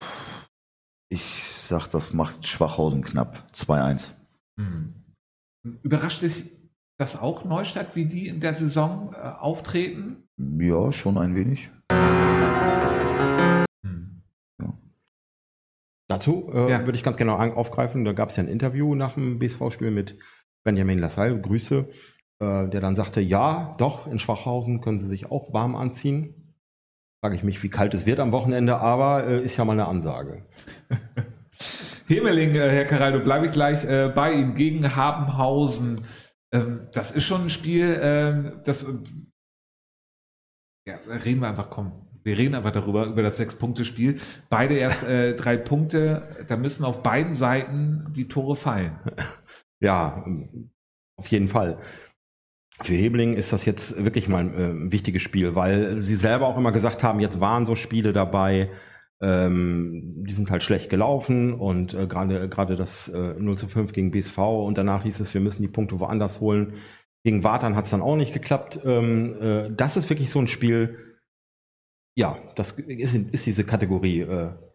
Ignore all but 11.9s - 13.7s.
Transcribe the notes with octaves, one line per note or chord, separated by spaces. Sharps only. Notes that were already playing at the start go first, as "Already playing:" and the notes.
Already playing: F2 B2 F#3 A#4
C#2
C#2
B2 F4
F#4
F#3
F4
C#2
C#2
C#3
F3